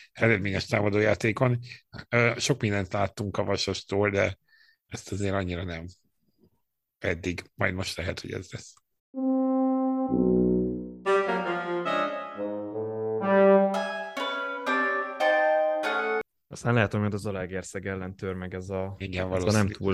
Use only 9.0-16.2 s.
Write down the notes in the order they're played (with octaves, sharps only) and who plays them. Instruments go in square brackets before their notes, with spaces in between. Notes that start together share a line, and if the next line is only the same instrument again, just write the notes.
[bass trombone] C4
B1
[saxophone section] G3
F2 F#3 G3 A#3
F3
G#3 C#4 D4 D#5 E5
[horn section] G#2
A2
G3
[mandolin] E5 G#5
C#4 B4
C4 D4 G4 C#5
D#4 C5 G5 A5
A3 C#4 G#4 F#5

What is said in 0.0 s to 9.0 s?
eredményes támadójátékon. Sok mindent láttunk a Vasastól, de ezt azért annyira nem eddig. Majd most lehet, hogy ez lesz.